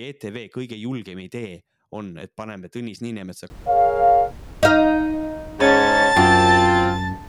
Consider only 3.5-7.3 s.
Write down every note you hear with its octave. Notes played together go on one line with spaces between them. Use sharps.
G#4 A#4 C#5 F5
D#4 F5
G#2 C#4 A5 A6
F#2 C4 F4